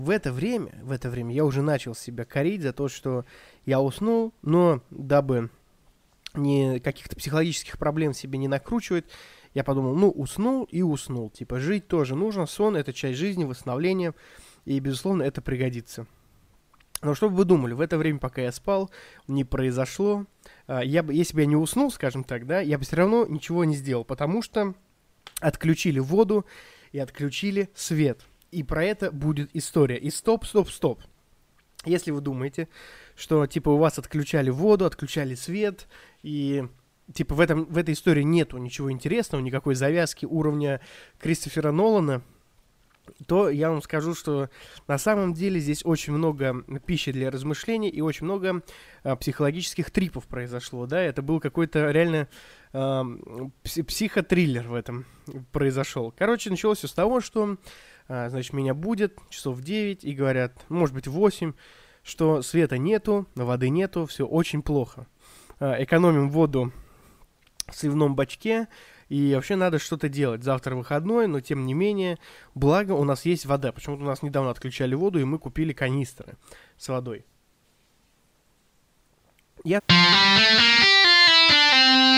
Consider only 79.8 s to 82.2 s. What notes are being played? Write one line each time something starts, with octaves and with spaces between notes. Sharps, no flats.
F3
G3
A3
A#3
G4
F4
E4
D4
C4